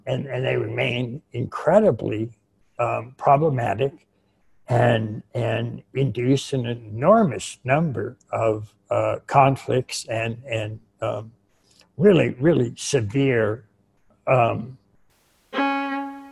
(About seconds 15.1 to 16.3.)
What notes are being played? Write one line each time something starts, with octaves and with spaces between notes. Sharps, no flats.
C#4